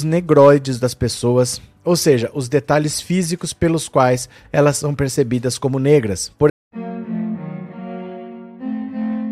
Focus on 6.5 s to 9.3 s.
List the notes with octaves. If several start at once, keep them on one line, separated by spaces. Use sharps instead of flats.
F#3 A#3
F3 A3
D#3 F#3
F#3 A#3
A3 C4
A3 C4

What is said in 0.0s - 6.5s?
negroides das pessoas, ou seja, os detalhes físicos pelos quais elas são percebidas como negras. Por